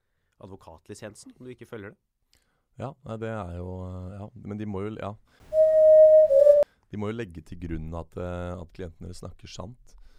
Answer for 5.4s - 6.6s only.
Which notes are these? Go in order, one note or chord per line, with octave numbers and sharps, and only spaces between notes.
D#5
C#5
D5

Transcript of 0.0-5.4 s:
advokatlisensen om du ikke følger det. Ja, det er jo eh, Ja, men de må jo, ja,